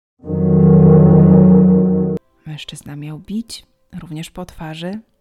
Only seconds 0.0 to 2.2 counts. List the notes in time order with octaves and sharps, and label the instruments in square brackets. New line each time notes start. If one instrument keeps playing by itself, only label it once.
[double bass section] F2 D#3 F#3